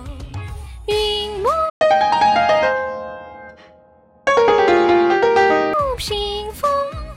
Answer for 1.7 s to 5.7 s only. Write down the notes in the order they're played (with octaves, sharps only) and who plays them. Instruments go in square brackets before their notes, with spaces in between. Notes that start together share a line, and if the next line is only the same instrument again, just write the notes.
[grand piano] D#5
G5
G#5
A#5
G#5
F5
D#5
C5
C#5
A#4
G#4
G4
F4
F4
G4
A#4
G4
D#4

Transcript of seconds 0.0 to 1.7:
云雾